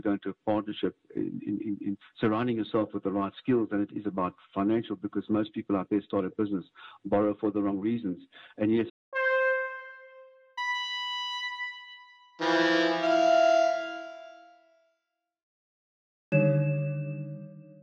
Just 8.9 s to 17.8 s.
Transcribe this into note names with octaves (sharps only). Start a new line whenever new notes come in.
C5
B5
E3 F3
E4 F5
D3 D#3 G3 D#4 C#5 E7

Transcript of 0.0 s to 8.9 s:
go into a partnership in, in, in surrounding yourself with the right skills than it is about financial. Because most people out there start a business, borrow for the wrong reasons, and yes,